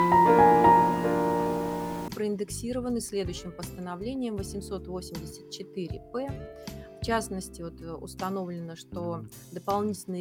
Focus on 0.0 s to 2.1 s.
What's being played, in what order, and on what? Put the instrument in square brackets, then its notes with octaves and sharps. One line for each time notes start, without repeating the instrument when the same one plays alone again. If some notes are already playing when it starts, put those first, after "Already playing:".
Already playing: [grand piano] F3 [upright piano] B5
[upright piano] A#5
[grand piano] A#3 D4 F4 A#4
[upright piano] G#5
[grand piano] F3 [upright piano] A#5
[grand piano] A#3 D4 F4 A#4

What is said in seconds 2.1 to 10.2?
проиндексированы следующим постановлением 884-П в частности, вот э, установлено, что дополнительное